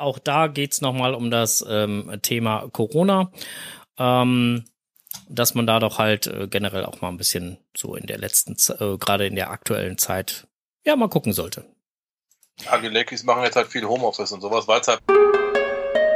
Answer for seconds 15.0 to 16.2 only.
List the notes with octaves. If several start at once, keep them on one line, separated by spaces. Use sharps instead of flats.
G4
G#4
C5
C#5
D#5